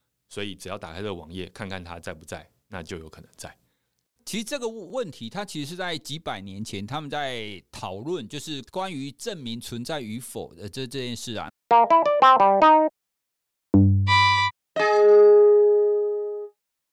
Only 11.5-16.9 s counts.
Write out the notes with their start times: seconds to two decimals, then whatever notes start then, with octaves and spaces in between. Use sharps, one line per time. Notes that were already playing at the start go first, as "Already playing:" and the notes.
11.71 A#3
11.90 E4
12.06 D5
12.22 C4
12.40 G3
12.62 D#4
13.74 G2
14.08 B5 D6
14.76 G#4 D#5